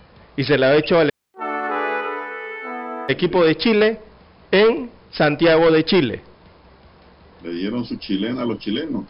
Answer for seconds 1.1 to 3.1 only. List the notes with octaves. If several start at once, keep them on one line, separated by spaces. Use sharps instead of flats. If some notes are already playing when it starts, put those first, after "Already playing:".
A3 D4 F#4 A4
G#4 B4
A4
B3 E4